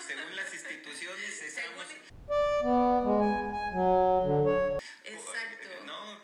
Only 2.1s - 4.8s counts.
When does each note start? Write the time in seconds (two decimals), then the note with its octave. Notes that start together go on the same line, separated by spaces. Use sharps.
2.31 D5
2.62 B3
3.03 G#3
3.21 G#5
3.52 G#5
3.72 F#3
4.23 D3
4.45 C#5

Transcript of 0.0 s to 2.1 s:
Según las instituciones estamos...